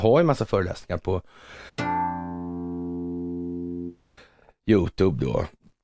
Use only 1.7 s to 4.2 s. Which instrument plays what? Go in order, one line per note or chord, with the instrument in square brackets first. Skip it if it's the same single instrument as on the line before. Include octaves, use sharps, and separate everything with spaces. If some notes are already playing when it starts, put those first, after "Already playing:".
[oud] F2 D4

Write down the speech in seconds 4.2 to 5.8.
Youtube då.